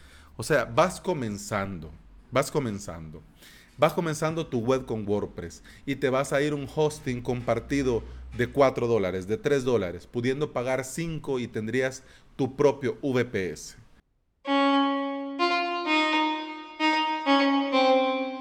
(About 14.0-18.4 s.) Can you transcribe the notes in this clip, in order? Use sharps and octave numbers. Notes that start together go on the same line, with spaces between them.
C#4
F4
D#4
D#4
C#4
C4